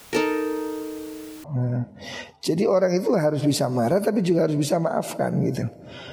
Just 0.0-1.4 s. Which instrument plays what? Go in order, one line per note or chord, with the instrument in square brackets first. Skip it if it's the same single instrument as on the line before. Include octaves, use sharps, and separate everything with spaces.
[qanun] D#4 A4 A#4